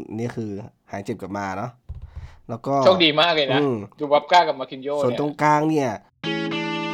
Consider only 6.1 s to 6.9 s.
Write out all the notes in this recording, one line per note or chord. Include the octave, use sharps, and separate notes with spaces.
E3 A3 C#4 E4 G#4
D4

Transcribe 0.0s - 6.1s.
นี่คือหายเจ็บกลับมาเนาะแล้วก็โชคดีมากเลยนะอืมดูบราฟก้ากับมานกิโญ่ส่วนเนี่ยตรงกลางเนี่ย